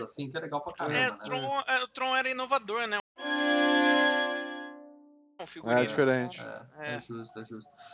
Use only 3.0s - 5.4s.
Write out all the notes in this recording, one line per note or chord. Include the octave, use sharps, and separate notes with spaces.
C4 D4 F4 D5 G#6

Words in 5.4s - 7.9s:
O figurino. É diferente. É, é. É. justo, é justo.